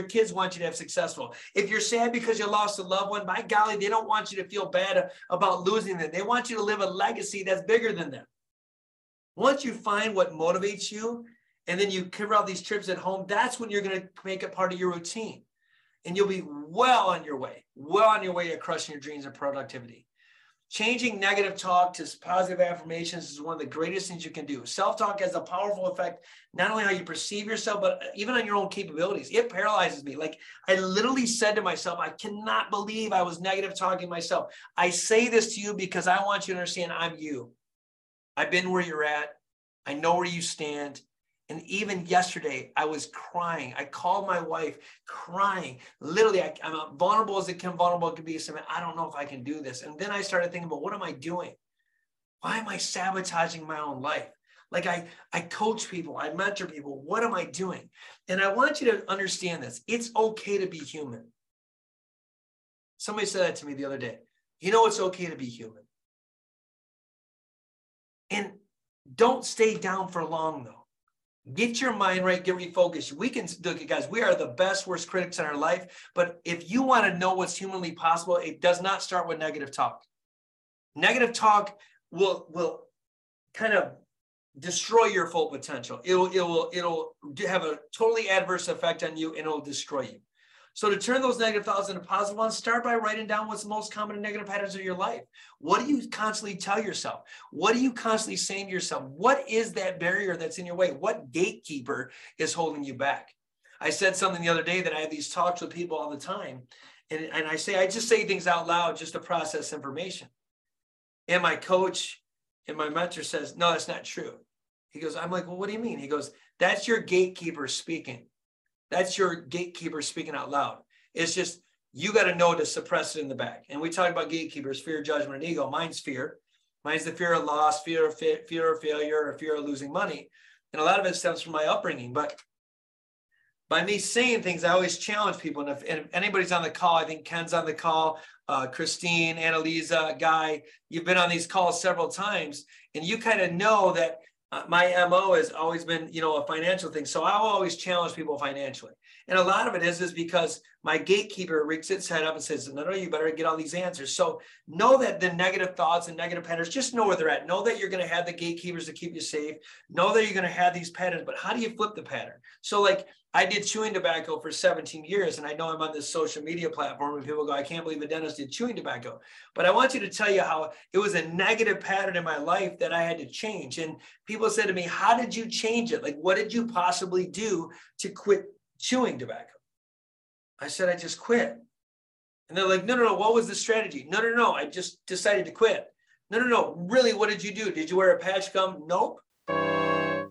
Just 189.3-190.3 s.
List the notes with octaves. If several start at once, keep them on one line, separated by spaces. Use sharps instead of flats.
G2 E3 C5 C#5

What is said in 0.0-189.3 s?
kids want you to have successful. If you're sad because you lost a loved one, by golly, they don't want you to feel bad about losing them. They want you to live a legacy that's bigger than them. Once you find what motivates you, and then you cover out these trips at home, that's when you're going to make it part of your routine. And you'll be well on your way, well on your way to crushing your dreams and productivity. Changing negative talk to positive affirmations is one of the greatest things you can do. Self talk has a powerful effect, not only how you perceive yourself, but even on your own capabilities. It paralyzes me. Like I literally said to myself, I cannot believe I was negative talking myself. I say this to you because I want you to understand I'm you. I've been where you're at, I know where you stand. And even yesterday, I was crying. I called my wife crying. Literally, I, am vulnerable as it can, vulnerable it can be. So I don't know if I can do this. And then I started thinking about what am I doing? Why am I sabotaging my own life? Like I, I coach people, I mentor people. What am I doing? And I want you to understand this. It's okay to be human. Somebody said that to me the other day. You know, it's okay to be human. And don't stay down for long, though. Get your mind right, get refocused. We can look at guys, we are the best, worst critics in our life. But if you want to know what's humanly possible, it does not start with negative talk. Negative talk will will kind of destroy your full potential. It'll it will it'll have a totally adverse effect on you and it'll destroy you. So to turn those negative thoughts into positive ones, start by writing down what's the most common negative patterns of your life. What do you constantly tell yourself? What are you constantly saying to yourself? What is that barrier that's in your way? What gatekeeper is holding you back? I said something the other day that I have these talks with people all the time. And, and I say, I just say things out loud just to process information. And my coach and my mentor says, No, that's not true. He goes, I'm like, Well, what do you mean? He goes, That's your gatekeeper speaking. That's your gatekeeper speaking out loud. It's just you got to know to suppress it in the back. And we talk about gatekeepers, fear, judgment, and ego. Mine's fear. Mine's the fear of loss, fear of fear of failure, or fear of losing money. And a lot of it stems from my upbringing. But by me saying things, I always challenge people. And if, and if anybody's on the call, I think Ken's on the call, uh, Christine, Annalisa, Guy, you've been on these calls several times, and you kind of know that uh, my mo has always been you know a financial thing. So i'll always challenge people financially. And a lot of it is is because my gatekeeper rigs its head up and says no no you better get all these answers so know that the negative thoughts and negative patterns just know where they're at know that you're going to have the gatekeepers to keep you safe know that you're going to have these patterns but how do you flip the pattern so like I did chewing tobacco for 17 years, and I know I'm on this social media platform, and people go, I can't believe a dentist did chewing tobacco. But I want you to tell you how it was a negative pattern in my life that I had to change. And people said to me, How did you change it? Like, what did you possibly do to quit chewing tobacco? I said, I just quit. And they're like, No, no, no. What was the strategy? No, no, no. I just decided to quit. No, no, no. Really, what did you do? Did you wear a patch gum? Nope.